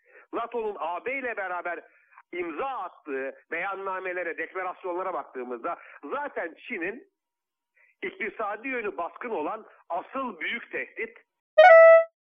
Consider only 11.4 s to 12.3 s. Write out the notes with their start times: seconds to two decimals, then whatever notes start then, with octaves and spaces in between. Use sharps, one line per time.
11.58 D#5
11.64 F#5
11.69 E5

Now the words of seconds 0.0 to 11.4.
NATO'nun AB ile beraber imza attığı beyannamelere, deklarasyonlara baktığımızda zaten Çin'in iktisadi yönü baskın olan asıl büyük tehdit